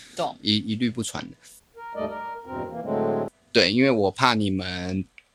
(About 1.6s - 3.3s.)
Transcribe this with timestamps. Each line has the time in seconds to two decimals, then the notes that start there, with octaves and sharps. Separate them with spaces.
1.77 A#4
1.95 D#2 G#2 G3 A3 D5 D#5
2.09 A#4
2.46 E2 G2 B2 C4 A#4
2.69 E3 A#3
2.82 A2 D3 F#3 G#3 A3 C4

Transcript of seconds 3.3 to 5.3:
对，因为我怕你们